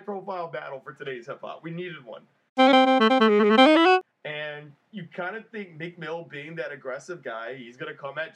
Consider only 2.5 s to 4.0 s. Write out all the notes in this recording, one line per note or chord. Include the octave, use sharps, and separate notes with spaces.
C4
C#4
C4
C4
A3
C4
A3
G#3
A3
G#3
A3
C4
D#4
E4
F#4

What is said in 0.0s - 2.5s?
profile battle for today's hip hop. We needed one,